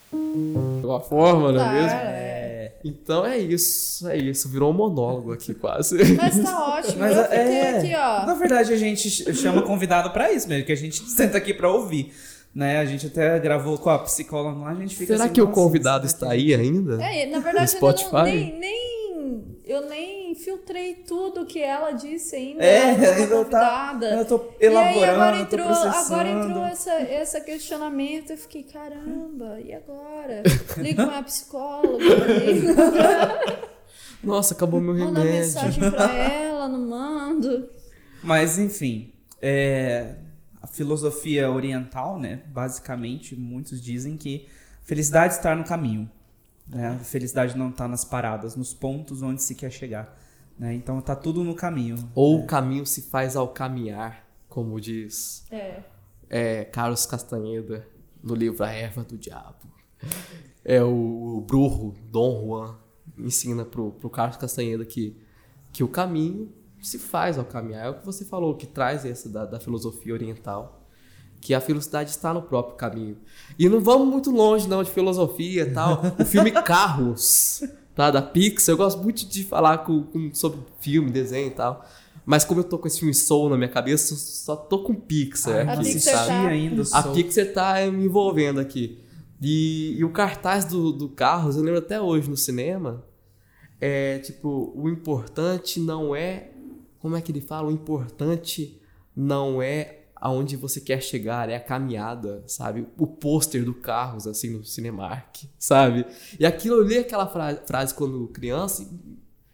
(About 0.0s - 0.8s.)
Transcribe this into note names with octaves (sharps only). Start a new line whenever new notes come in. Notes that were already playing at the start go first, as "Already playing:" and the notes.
D#4
D#3
C3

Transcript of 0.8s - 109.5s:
alguma forma, não é mesmo? É. Então é isso, é isso, virou um monólogo aqui quase. Mas tá ótimo. Mas eu fiquei é, aqui, ó. Na verdade, a gente ch- chama convidado pra isso mesmo, que a gente senta aqui pra ouvir. Né? A gente até gravou com a psicóloga lá, a gente fica Será assim, que o "Nossa, convidado será que está aí ainda? É, na verdade, No eu não, nem, nem, eu nem filtrei tudo que ela disse ainda. É, ainda tá- convidada. Eu tô E aí elaborando, agora entrou, agora entrou essa, esse questionamento. Eu fiquei, caramba, e agora? Ligo pra uma psicóloga, Nossa, acabou meu manda remédio. mensagem pra ela, não mando. Mas enfim, é, a filosofia oriental, né? Basicamente, muitos dizem que felicidade está no caminho. Né? A felicidade não está nas paradas, nos pontos onde se quer chegar. Né? Então tá tudo no caminho. Ou o caminho se faz ao caminhar, como diz É. é, Carlos Castaneda no livro A Erva do Diabo. É o, o Brujo, Dom Juan, ensina pro, pro Carlos Castaneda que, que o caminho se faz ao caminhar. É o que você falou, que traz essa da, da filosofia oriental. Que a felicidade está no próprio caminho. E não vamos muito longe, não, de filosofia e tal. O filme Carros, tá? Da Pixar. Eu gosto muito de falar com, com- sobre filme, desenho e tal. Mas como eu tô com esse filme Soul na minha cabeça, só tô com Pixar Ah, A aqui, Pixar assisti sabe? tá- ainda. A Pixar tá me envolvendo aqui. E, e o cartaz do, do Carros, eu lembro até hoje no cinema, é tipo, o importante não é. Como é que ele fala? O importante não é aonde você quer chegar, é a caminhada, sabe? O pôster do Carros, assim, no Cinemark, sabe? E aquilo, eu li aquela fra- frase quando criança e,